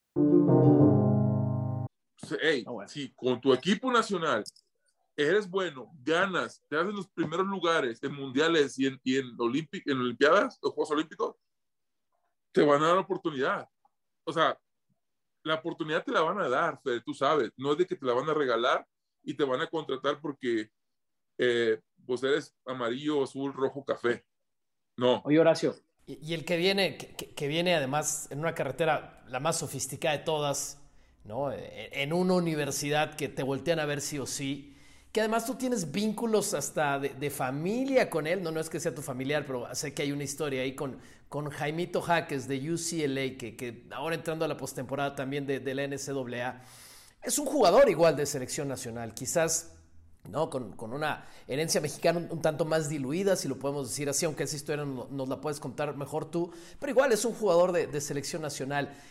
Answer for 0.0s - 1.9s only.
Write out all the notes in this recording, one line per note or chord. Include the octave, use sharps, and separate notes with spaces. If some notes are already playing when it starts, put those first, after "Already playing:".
D3 F3
D3 F3
C3 D#3
B2 D3
G#2 C3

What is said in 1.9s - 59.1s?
hey, ah, si con tu equipo nacional eres bueno, ganas, te das los primeros lugares en mundiales y en, y en, en Olimpiadas, los Juegos Olímpicos, te van a dar oportunidad. O sea, la oportunidad te la van a dar, Fede, tú sabes, no es de que te la van a regalar y te van a contratar porque eh, pues eres amarillo, azul, rojo, café. No. Oye, Horacio. Y, el que viene, que, viene además en una carretera la más sofisticada de todas, ¿no? E, en una universidad que te voltean a ver sí o sí, que además tú tienes vínculos hasta de, familia con él, no, no es que sea tu familiar, pero sé que hay una historia ahí con, con Jaimito Jaques de UCLA, que, que ahora entrando a la postemporada también de, de la NCAA, es un jugador igual de selección nacional, quizás ¿no? Con, una herencia mexicana un, tanto más diluida, si lo podemos decir así, aunque esa historia nos la puedes contar mejor tú, pero igual es un jugador de, selección nacional.